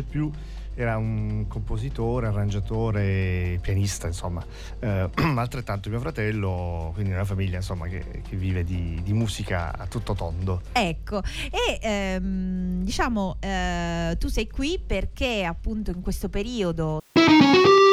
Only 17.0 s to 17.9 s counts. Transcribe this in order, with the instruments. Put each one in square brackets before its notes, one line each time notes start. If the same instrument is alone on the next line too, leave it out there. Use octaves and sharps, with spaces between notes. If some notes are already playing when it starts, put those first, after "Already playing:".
[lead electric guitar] E4
D#4
C#4
F#4
G4